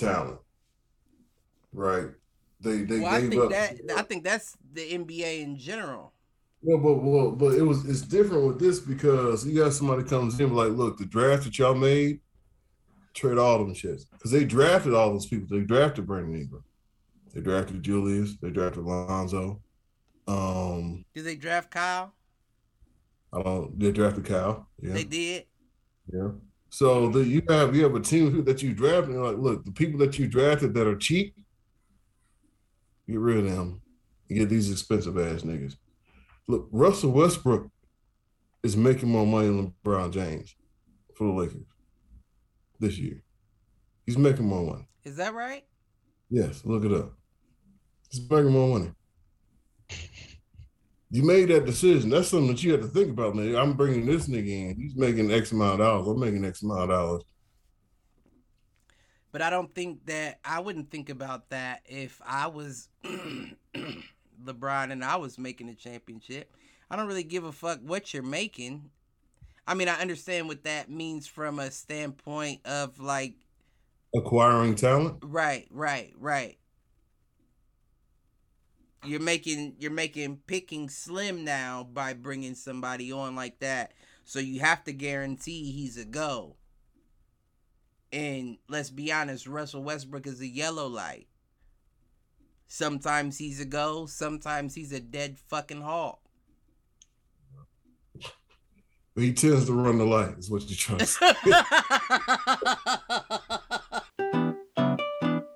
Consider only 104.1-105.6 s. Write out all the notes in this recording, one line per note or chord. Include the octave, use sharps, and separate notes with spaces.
G4
E3 B3 D4
C#3 F#3 B3 D4 E5
D5
E3 B3 D4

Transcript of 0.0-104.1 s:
talent. Right. They they Well, I gave think up. that I think that's the NBA in general. Well, but well, but it was it's different with this because you got somebody comes in like, look, the draft that y'all made, trade all them shits because they drafted all those people. They drafted Brandon Ingram, they drafted Julius, they drafted Lonzo. Um, Did they draft Kyle? I don't. They drafted Cal. Yeah, They did. yeah. So the, you have you have a team that you drafted. And you're like, look, the people that you drafted that are cheap, get rid of them. You get these expensive ass niggas. Look, Russell Westbrook is making more money than LeBron James for the Lakers this year. He's making more money. Is that right? Yes, look it up. He's making more money. You made that decision. That's something that you have to think about, man. I'm bringing this nigga in. He's making X amount of dollars. I'm making X amount of dollars. But I don't think that I wouldn't think about that if I was LeBron and I was making a championship. I don't really give a fuck what you're making. I mean, I understand what that means from a standpoint of like, Acquiring talent. right, right, right. You're making you're making picking slim now by bringing somebody on like that. So you have to guarantee he's a go. And let's be honest, Russell Westbrook is a yellow light. Sometimes he's a go, sometimes he's a dead fucking hawk. But he tends to run the light, is what you're trying to say.